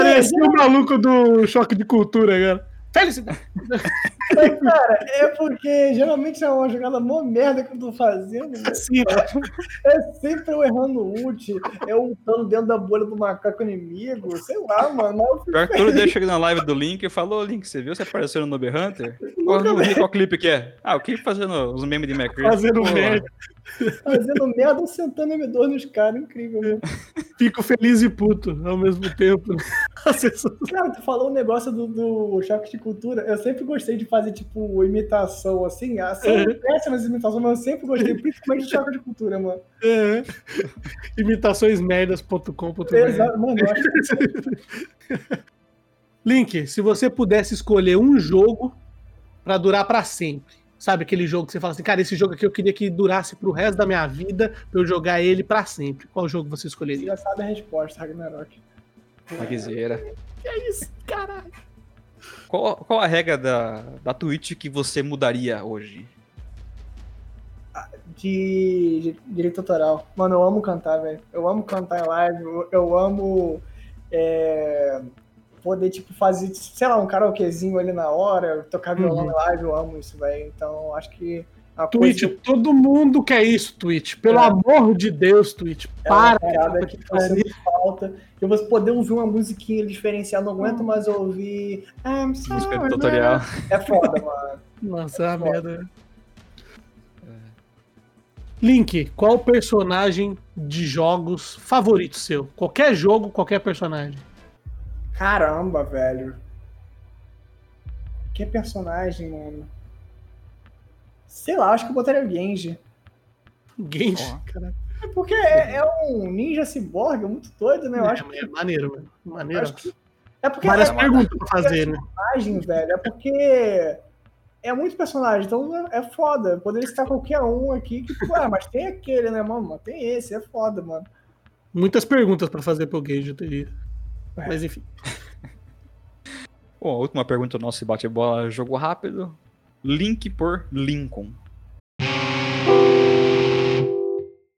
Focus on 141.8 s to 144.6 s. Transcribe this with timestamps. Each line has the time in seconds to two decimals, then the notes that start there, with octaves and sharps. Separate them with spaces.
142.01 C3 C#4
142.67 F4 G4 B4